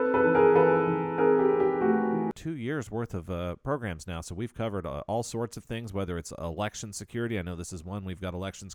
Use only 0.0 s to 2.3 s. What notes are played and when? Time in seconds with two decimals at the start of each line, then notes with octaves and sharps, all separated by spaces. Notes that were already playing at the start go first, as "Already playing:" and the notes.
Already playing: C4 A4 B4
0.14 A4 B4
0.24 E3
0.35 G#4 A#4
0.55 E3 A4 B4
0.87 E3
1.18 C4 G#4 A#4
1.39 G4
1.50 C4
1.60 G4
1.81 A3 F#4
2.13 E3